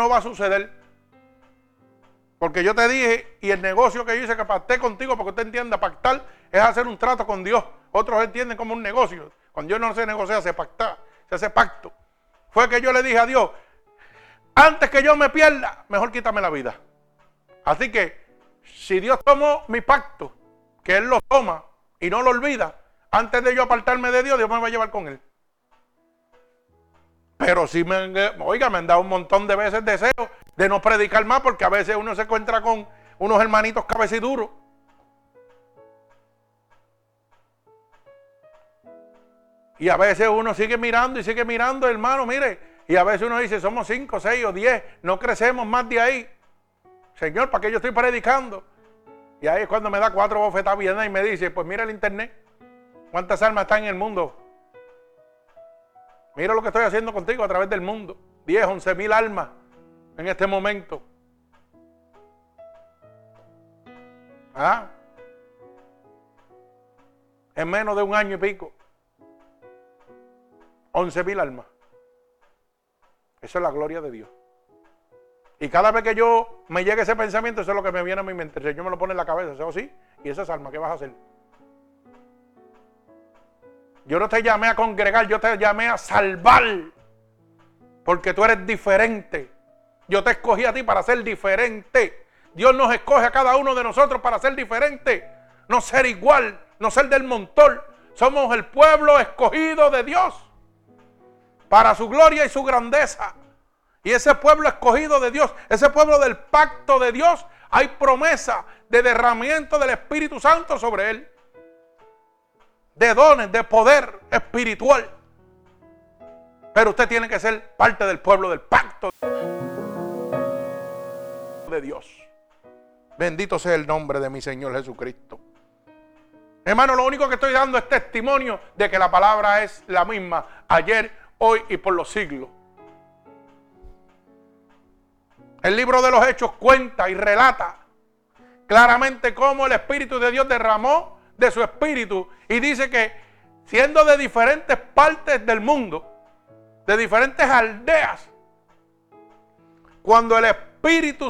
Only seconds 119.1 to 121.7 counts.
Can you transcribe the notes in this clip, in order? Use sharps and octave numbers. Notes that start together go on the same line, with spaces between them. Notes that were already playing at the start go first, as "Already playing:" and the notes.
B3 C#5 D#5
F3
C3
G#3
F3
B3
C3 C#5 D#5